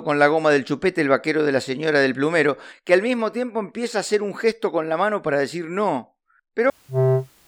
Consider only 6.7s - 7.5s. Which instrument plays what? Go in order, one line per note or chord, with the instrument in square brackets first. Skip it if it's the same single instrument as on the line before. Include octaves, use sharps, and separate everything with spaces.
[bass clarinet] C3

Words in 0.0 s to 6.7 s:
con la goma del chupete el vaquero de la señora del plumero, que al mismo tiempo empieza a hacer un gesto con la mano para decir no. Pero